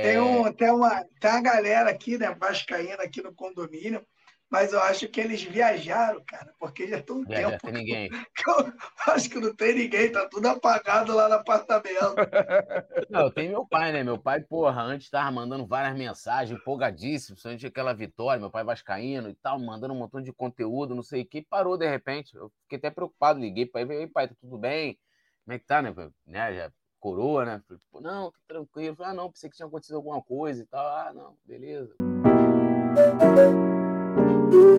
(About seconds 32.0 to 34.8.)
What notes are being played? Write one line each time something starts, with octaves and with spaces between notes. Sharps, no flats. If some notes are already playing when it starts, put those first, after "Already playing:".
Already playing: G2 F#3 B3
B2 A#3 E4 G4
D5
F#3 C#4 E4 A#4 E5
C#5
C#3 G3 A#3 D4
F#4
G4